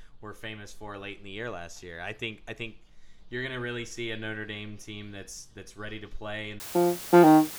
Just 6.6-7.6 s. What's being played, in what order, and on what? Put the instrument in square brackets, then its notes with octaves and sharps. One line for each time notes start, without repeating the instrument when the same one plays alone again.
[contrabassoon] F3
F3
D#3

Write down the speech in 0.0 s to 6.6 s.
were famous for late in the year last year. I think I think you're going to really see a Notre Dame team that's that's ready to play and